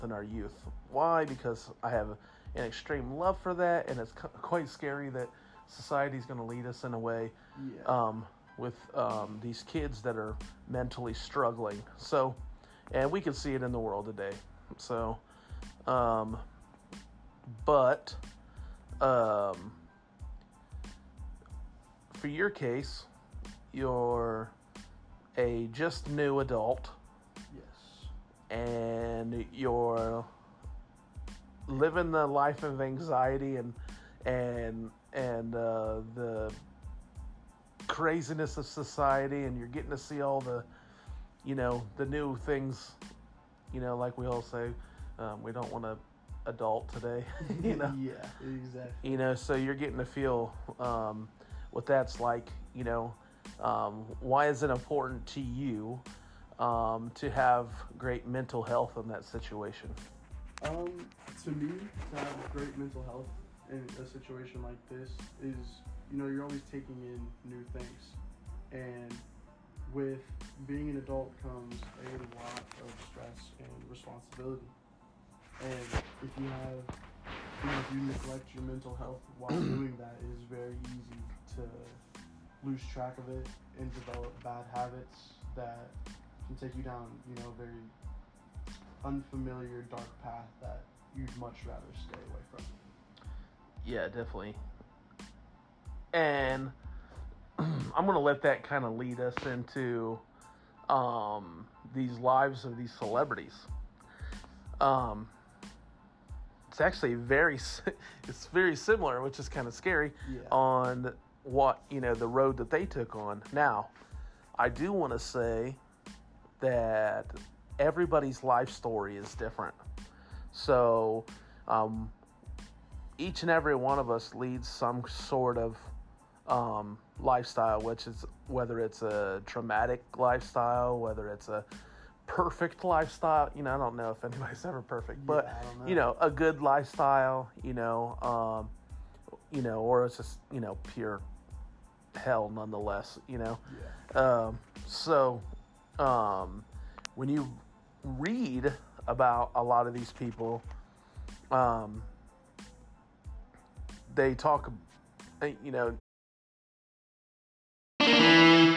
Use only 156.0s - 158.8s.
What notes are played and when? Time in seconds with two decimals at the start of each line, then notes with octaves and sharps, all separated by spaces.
158.01 D4
158.07 A#3
158.13 D4
158.19 E3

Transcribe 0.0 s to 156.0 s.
in our youth. Why? Because I have an extreme love for that, and it's quite scary that society is going to lead us in a way. Yeah. Um, with um, these kids that are mentally struggling. So, and we can see it in the world today. So, um, but um, for your case, you're a just new adult. Yes. And you're living the life of anxiety and and and uh, the craziness of society and you're getting to see all the you know the new things you know like we all say um, we don't want to adult today you know? Yeah exactly. You know so you're getting to feel um, what that's like you know? Um, why is it important to you um, to have great mental health in that situation? Um to me to have great mental health in a situation like this is you know, you're always taking in new things. And with being an adult comes a lot of stress and responsibility. And if you have, you know, if you neglect your mental health while doing that, it is very easy to lose track of it and develop bad habits that can take you down, you know, a very unfamiliar, dark path that you'd much rather stay away from. Yeah, definitely and I'm gonna let that kind of lead us into um, these lives of these celebrities. Um, it's actually very it's very similar, which is kind of scary Yeah. on what you know the road that they took on. Now, I do want to say that everybody's life story is different. So, um, each and every one of us leads some sort of um, lifestyle, which is whether it's a traumatic lifestyle, whether it's a perfect lifestyle. You know, I don't know if anybody's ever perfect, but don't know. you know, a good lifestyle. You know, um, you know, or it's just you know pure hell nonetheless. You know. Yeah. Um, so, um, when you read about a lot of these people, um, they talk, you know,